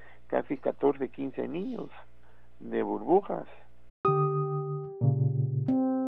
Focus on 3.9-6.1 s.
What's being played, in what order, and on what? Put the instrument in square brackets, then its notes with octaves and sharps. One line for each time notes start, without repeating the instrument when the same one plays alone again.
[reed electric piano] D3 D#6 [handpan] G4
[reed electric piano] A#2 C#3
[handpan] C4